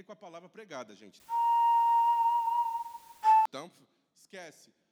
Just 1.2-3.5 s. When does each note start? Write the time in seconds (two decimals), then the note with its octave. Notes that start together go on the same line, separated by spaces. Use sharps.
1.30 A#5
3.24 A5